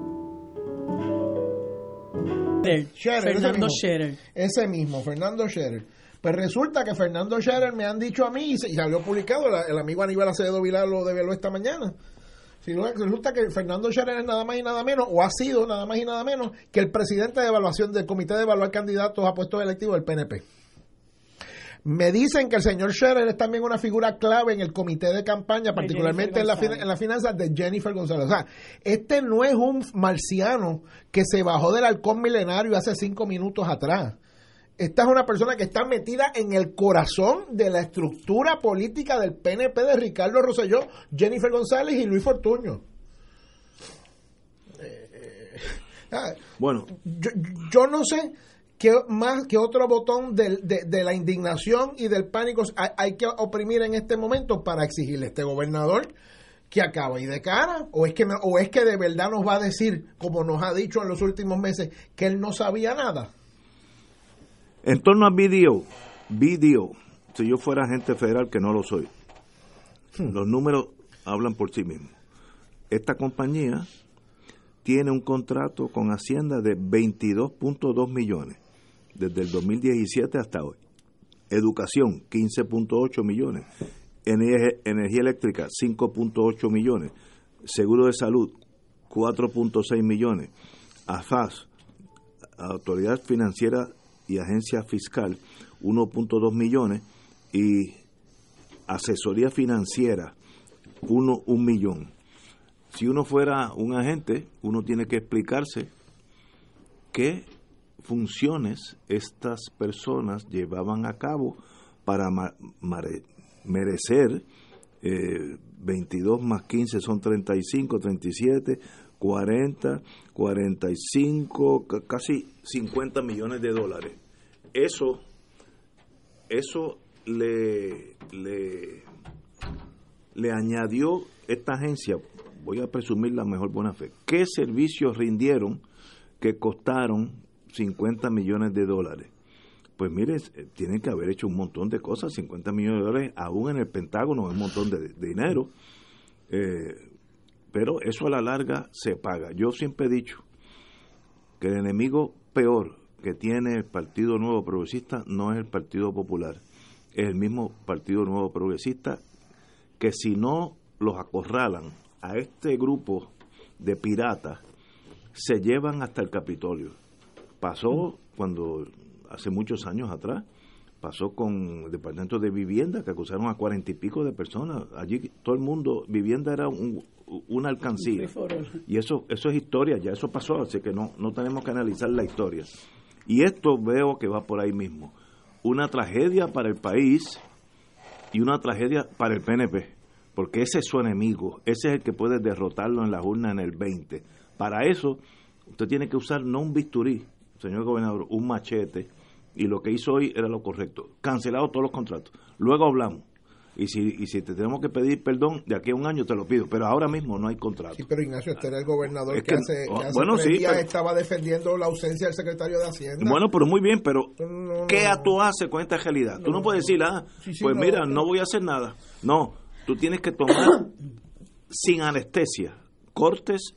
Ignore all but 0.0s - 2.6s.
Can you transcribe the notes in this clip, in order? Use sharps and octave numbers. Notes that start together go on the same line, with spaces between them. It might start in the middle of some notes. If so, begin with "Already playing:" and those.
Already playing: E2 D3 F#3 D4 E4
G#4
C#4
C#4
G#2 F#3 D4
E4
D5
C#5
B4
F#2 E3 G#4
F#4
E4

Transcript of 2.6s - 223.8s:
Scherer. Fernando Scherer. Ese mismo, Fernando Scherer. Pues resulta que Fernando Scherer me han dicho a mí, y salió publicado, el amigo Aníbal Acevedo Vilar lo develó esta mañana. Resulta que Fernando Scherer es nada más y nada menos, o ha sido nada más y nada menos, que el presidente de evaluación del Comité de Evaluar Candidatos a puestos electivos del PNP. Me dicen que el señor Scherer es también una figura clave en el comité de campaña, particularmente en la, en la finanza de Jennifer González. O sea, este no es un marciano que se bajó del halcón milenario hace cinco minutos atrás. Esta es una persona que está metida en el corazón de la estructura política del PNP de Ricardo Rosselló, Jennifer González y Luis Fortuño. Eh, eh, ah, bueno, yo, yo no sé que más que otro botón de, de, la indignación y del pánico hay, que oprimir en este momento para exigirle a este gobernador que acaba y de cara. O es que o es que de verdad nos va a decir como nos ha dicho en los últimos meses que él no sabía nada. En torno a video video si yo fuera agente federal que no lo soy hmm. los números hablan por sí mismos. Esta compañía tiene un contrato con Hacienda de 22.2 millones desde el 2017 hasta hoy. Educación, 15.8 millones. Energía, eléctrica, 5.8 millones. Seguro de salud, 4.6 millones. AFAS, Autoridad Financiera y Agencia Fiscal, 1.2 millones. Y asesoría financiera, 1 un millón. Si uno fuera un agente, uno tiene que explicarse qué funciones estas personas llevaban a cabo para merecer 22 eh, más 15 son 35, 37, 40, 45, casi 50 millones de dólares. Eso, eso le, le, le añadió esta agencia, voy a presumir la mejor buena fe, ¿qué servicios rindieron que costaron 50 millones de dólares. Pues mire, eh, tienen que haber hecho un montón de cosas, 50 millones de dólares, aún en el Pentágono es un montón de, dinero, eh, pero eso a la larga se paga. Yo siempre he dicho que el enemigo peor que tiene el Partido Nuevo Progresista no es el Partido Popular, es el mismo Partido Nuevo Progresista que si no los acorralan a este grupo de piratas, se llevan hasta el Capitolio Pasó cuando, hace muchos años atrás, pasó con el Departamento de Vivienda, que acusaron a cuarenta y pico de personas. Allí todo el mundo, vivienda era un, una alcancía. Y eso, eso es historia, ya eso pasó, así que no, no tenemos que analizar la historia. Y esto veo que va por ahí mismo. Una tragedia para el país y una tragedia para el PNP, porque ese es su enemigo, ese es el que puede derrotarlo en la urna en el 20. Para eso, usted tiene que usar no un bisturí, señor gobernador, un machete, y lo que hizo hoy era lo correcto. Cancelado todos los contratos. Luego hablamos. Y si, y si te tenemos que pedir perdón, de aquí a un año te lo pido. Pero ahora mismo no hay contrato. Sí, pero Ignacio, este era el gobernador Es que, que- hace, que hace bueno, tres sí, días pero- estaba defendiendo la ausencia del secretario de Hacienda. Bueno, pero muy bien, pero No, no, ¿qué tú haces con esta realidad? Tú no puedes decir, ah, Sí, sí, pues mira, no. no voy a hacer nada. No, tú tienes que tomar sin anestesia, cortes